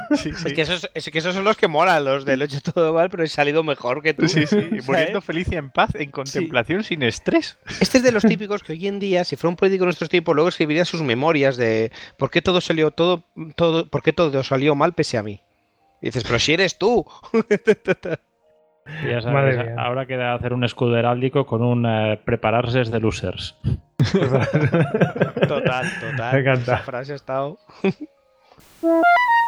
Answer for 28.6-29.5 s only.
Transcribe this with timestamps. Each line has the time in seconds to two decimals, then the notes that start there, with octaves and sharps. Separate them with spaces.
28.83 E4
29.03 F5
29.16 B5
29.28 A#5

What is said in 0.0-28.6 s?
Sí, Es que, esos, es que esos son los que molan, los del 8 todo mal, pero he salido mejor que tú. Sí, sí, y muriendo feliz y en paz, en contemplación, sin estrés. Este es de los típicos que hoy en día, si fuera un político de nuestros tiempos, luego escribiría sus memorias de por qué todo salió todo, todo, por qué todo salió mal pese a mí. Y dices, pero si eres tú. Ya sabes, ahora queda hacer un escudo heráldico con un eh, prepararse de losers. Total, total. Me encanta. Esa frase ha estado.